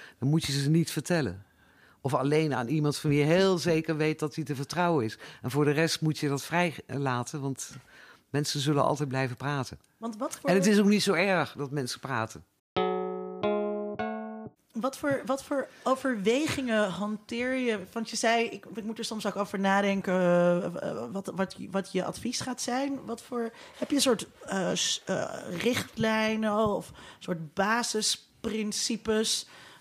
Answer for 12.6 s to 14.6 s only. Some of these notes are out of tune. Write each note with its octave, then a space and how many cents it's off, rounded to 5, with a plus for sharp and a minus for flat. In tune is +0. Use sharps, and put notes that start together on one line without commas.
F#3 +0 G#4 +45
G#3 +0 F4 +0
A3 +0 C#5 -30 F#5 -25